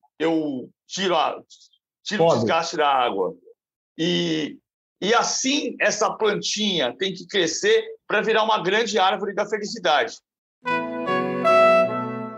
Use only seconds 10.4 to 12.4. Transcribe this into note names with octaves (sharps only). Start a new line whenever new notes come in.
A2 E3 B3 B4
C#3 F#3 B3 C#5
G#2 F#3 B3 E5
B2 A3